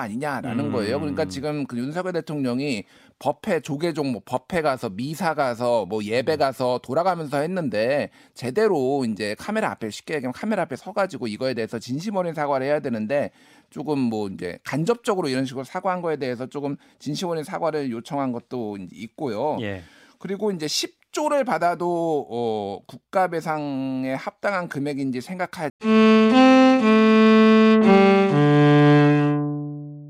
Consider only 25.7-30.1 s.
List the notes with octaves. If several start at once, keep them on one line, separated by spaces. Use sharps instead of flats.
A3
C4
A3
G3
D3